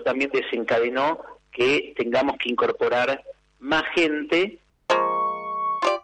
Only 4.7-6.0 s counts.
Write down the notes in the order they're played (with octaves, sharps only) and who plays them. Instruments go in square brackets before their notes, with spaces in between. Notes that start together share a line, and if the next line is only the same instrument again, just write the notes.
[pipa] F3 G#3 A#3 [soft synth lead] C#6
[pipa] F4 G4 D5